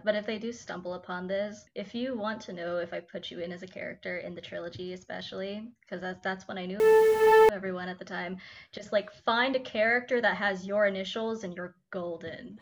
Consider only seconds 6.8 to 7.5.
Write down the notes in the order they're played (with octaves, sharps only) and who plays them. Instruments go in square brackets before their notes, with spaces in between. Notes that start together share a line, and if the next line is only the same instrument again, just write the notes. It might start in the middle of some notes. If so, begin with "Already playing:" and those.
Already playing: [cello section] A4
A4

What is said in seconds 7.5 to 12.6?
everyone at the time, just like find a character that has your initials and you're golden.